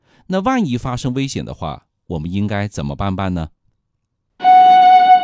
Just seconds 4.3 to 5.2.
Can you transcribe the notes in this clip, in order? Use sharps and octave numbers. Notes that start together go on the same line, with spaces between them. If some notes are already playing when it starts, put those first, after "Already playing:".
F#5